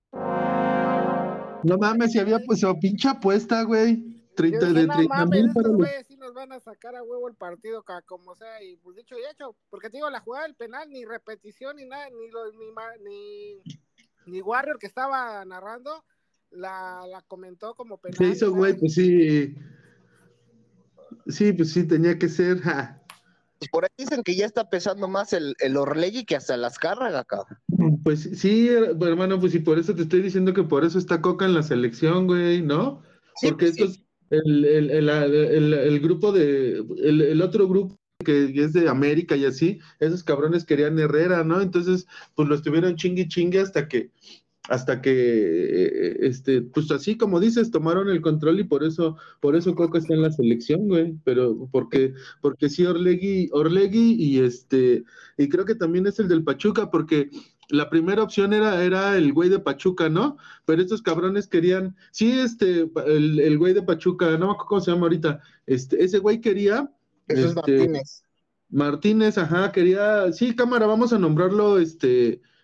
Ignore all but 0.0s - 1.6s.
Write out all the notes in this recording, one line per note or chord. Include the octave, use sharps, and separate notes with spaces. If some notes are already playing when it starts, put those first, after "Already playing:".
G#1 F#3 G#3 A#3 C4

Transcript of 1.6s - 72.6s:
No mames, si había pues o pinche apuesta, güey. Yo 30 dije, de no 30 mames, mil para estos los- güeyes sí nos van a sacar a huevo el partido, ca- como sea, y pues dicho y hecho, porque te digo, la jugada del penal, ni repetición, ni nada, ni, lo, ni, ni, ni Warrior que estaba narrando, la, la comentó como penal. Se hizo, güey, pues sí. Sí, pues sí, tenía que ser. ja. Pues por ahí dicen que ya está pesando más el, el Orlegui que hasta las Cárraga, cabrón. Pues sí, hermano, pues sí, por eso te estoy diciendo que por eso está Coca en la selección, güey, ¿no? Sí, Porque pues sí. estos, el, el, el, el- el grupo de, el, el otro grupo que es de América y así, esos cabrones querían Herrera, ¿no? Entonces, pues lo estuvieron chingue chingue hasta que, hasta que, eh, este, pues así como dices, tomaron el control y por eso, por eso Coca está en la selección, güey, pero porque, porque sí Orlegui, Orlegui y este, y creo que también es el del Pachuca, porque la primera opción era, era el güey de Pachuca, ¿no? Pero estos cabrones querían, sí, este, el, el güey de Pachuca, no me acuerdo cómo se llama ahorita, este, ese güey quería, Jesús este, Martínez. Martínez, ajá, quería, sí, cámara, vamos a nombrarlo, este,